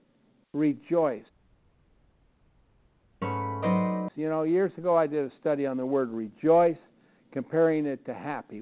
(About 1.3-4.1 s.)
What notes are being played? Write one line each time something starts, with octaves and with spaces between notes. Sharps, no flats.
G#2 A3 C#4 B4 B5 C#6
F#3 D#4 B4 C5 D5 D#5